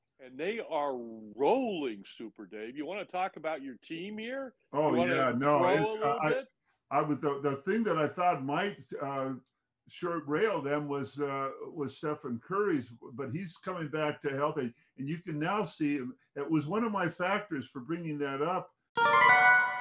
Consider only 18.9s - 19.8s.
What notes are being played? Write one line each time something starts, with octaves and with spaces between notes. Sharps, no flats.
A#4
D5
C6
B5
F#5